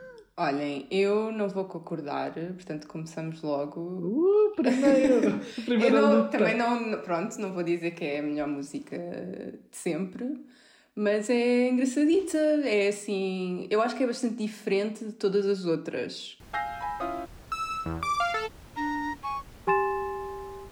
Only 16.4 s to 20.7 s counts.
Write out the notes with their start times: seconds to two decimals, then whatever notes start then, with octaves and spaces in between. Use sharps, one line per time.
16.53 F5 G#5 E6 G6 A#6 C7
16.81 G#5 B5
17.00 C#4 E4 F4 D#6
17.52 E6
17.86 E2
18.03 D6
18.20 F5
18.34 A4
18.76 D4 A#5
19.23 G#5 C#6
19.67 G4 G#5 C6 A6 E7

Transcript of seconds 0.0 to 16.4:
Olhem, eu não vou concordar, portanto começamos logo. Uh, primeiro! primeiro não, também não, pronto, não vou dizer que é a melhor música de sempre, mas é engraçadita, é assim, eu acho que é bastante diferente de todas as outras